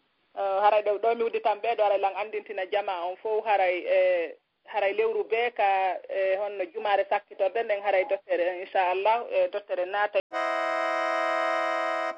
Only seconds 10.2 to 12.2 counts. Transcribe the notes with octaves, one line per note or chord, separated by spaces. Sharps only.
E4 C5 D#5 F#5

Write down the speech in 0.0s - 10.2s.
haray ɗo ɗo mi udditan ɓeeɗo haray lan anndintina jama on fof haray e haray lewru bee ka e honno jumaare sakkitorde nden haray dottere en inchallah e dottere naata